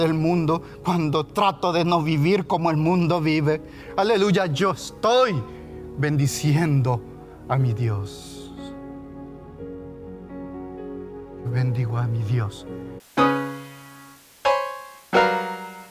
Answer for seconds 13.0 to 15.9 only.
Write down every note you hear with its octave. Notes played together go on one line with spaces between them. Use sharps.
C#3 C#4 B4 D#6
C5 C#5 G#5 B5
F#3 G3 F#4 A#4 B4 F5